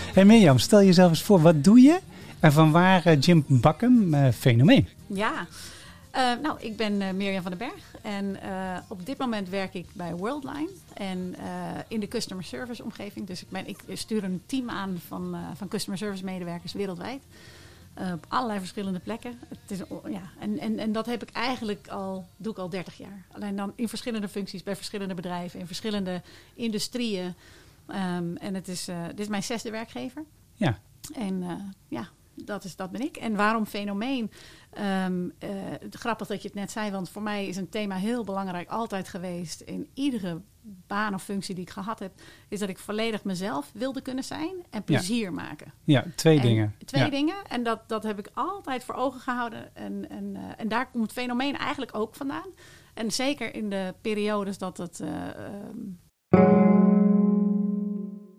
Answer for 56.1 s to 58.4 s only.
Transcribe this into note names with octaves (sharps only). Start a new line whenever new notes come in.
F#3 G#3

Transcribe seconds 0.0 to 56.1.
Hey Mirjam, stel jezelf eens voor. Wat doe je? En van waar eh, Jim Bakken, eh, fenomeen? ja. Eh, nou, ik ben eh, Mirjam van den Berg en eh, op dit moment werk ik bij Worldline en in de customer service omgeving. Dus ik, ben, ik stuur een team aan van, van customer service medewerkers wereldwijd. op allerlei verschillende plekken. Het is, o- ja, en, en, en dat heb ik eigenlijk al, doe ik al 30 jaar. Alleen dan in verschillende functies, bij verschillende bedrijven, in verschillende industrieën. Ehm, en het is, dit is mijn zesde werkgever. Ja, En ja, dat, is, dat ben ik. En waarom fenomeen? Ehm, eh, grappig dat je het net zei, want voor mij is een thema heel belangrijk altijd geweest in iedere baan of functie die ik gehad heb, is dat ik volledig mezelf wilde kunnen zijn en plezier maken. ja twee En dingen. Twee ja. dingen. En dat, dat heb ik altijd voor ogen gehouden. En, en, eh, en daar komt het fenomeen eigenlijk ook vandaan. En zeker in de periodes dat het eh, ehm,